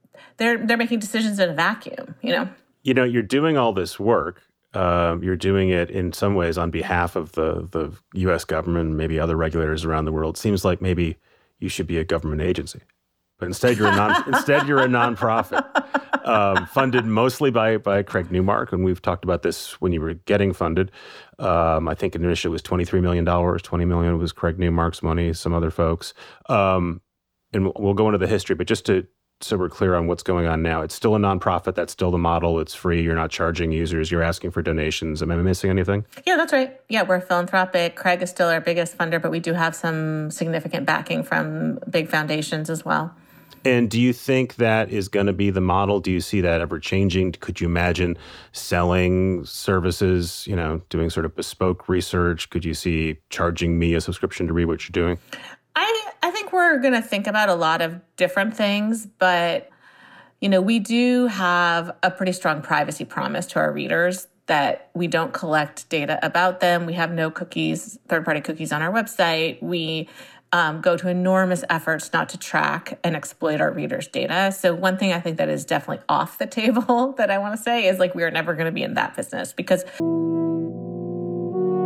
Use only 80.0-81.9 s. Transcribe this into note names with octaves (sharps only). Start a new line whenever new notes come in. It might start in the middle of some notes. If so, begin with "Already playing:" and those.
Already playing: A#2 E3 G3 B3 E4
F3 F4
D3 F#3 G3 A#3 F#4